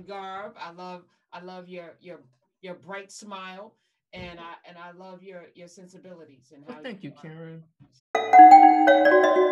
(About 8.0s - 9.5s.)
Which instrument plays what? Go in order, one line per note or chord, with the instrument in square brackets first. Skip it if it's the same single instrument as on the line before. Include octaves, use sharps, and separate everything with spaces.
[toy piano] A4 F5
F#5
D#4
G5
D#4
C#5 F5
D5
F#4
D#5
F#4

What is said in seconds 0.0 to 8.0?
garb, I love I love your your your bright smile, and I and I love your your sensibilities and how. Well, thank you, you Karen,